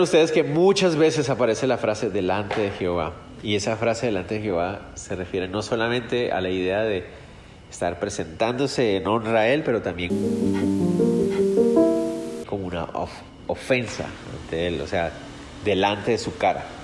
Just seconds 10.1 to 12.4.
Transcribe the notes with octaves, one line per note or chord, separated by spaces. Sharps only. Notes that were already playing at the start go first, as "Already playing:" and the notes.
Already playing: G#2 G3 C#4
A#3
G2
G2
F3
A#3
G3
G3
A#3
E4